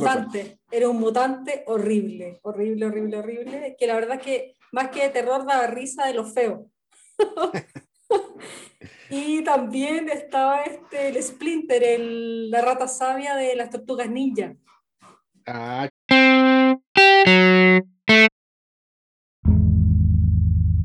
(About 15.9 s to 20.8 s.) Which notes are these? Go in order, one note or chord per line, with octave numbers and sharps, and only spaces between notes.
C4
G4
F#3
A3
G#1 E2 G#3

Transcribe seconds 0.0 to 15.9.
mutante, era un mutante horrible, horrible, horrible, horrible, que la verdad es que más que de terror daba risa de lo feo. y también estaba este, el Splinter, el- la rata sabia de las tortugas ninja. Ah,